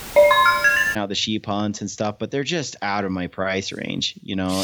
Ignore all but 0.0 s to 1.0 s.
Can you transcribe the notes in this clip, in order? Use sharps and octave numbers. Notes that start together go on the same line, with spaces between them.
D5
C6
F6
G#6
A6